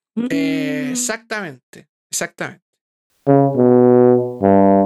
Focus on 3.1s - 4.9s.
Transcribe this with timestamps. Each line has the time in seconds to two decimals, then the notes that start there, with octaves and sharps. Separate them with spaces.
3.28 C#3
3.57 B2
4.42 G2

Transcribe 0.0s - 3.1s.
Eh, Mm. exactamente, exactamente.